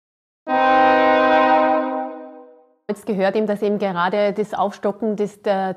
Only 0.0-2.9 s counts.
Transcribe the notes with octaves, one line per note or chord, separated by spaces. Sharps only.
C4 D#4 B4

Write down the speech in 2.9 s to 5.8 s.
jetzt gehört, eben, dass eben gerade das Aufstocken des, der